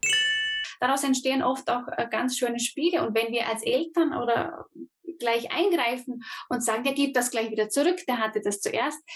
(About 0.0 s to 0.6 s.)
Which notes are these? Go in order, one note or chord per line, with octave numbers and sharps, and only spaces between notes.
A6 C#7 E7 F#7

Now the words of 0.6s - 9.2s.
Daraus entstehen oft auch äh, ganz schöne Spiele. Und wenn wir als Eltern oder gleich eingreifen und sagen, der gibt das gleich wieder zurück, der hatte das zuerst,